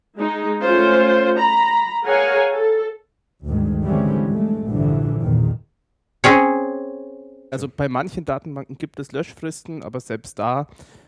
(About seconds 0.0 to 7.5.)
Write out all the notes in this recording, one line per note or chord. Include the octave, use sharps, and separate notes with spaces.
G#3 D#4
A3 C#4 F4 C5
A#5 B5
G#4 A#4 C#5 F5 F#5 G#5
A4
D2 G2 D#3 G#3
D3 E3 G3 G#3 C4 C#4
G2 G#3 A3
A#1 G2 D3 E3 F3
A#1 E2 A#2 D#3
C4 C#4 G#4 C#5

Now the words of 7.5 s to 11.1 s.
also bei manchen Datenbanken gibt es Löschfristen, aber selbst da